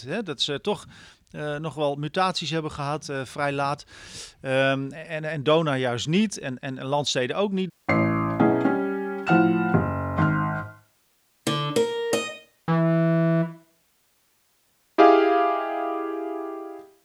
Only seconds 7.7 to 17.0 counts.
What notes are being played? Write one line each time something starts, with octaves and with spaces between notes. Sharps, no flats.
A1 C#5 C7
B2 F#3 C#4 E4 G#4
G3 C#4
A2 F3 F#5 F6 E7
F#1
G#1 F6
D3
A#4
D#5
E3
E4 G4 G#4 D#5 F5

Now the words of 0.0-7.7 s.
Hè. Dat ze toch eh, nog wel mutaties hebben gehad, eh, vrij laat. Ehm, en, en Dona juist niet en, en Landstede ook niet.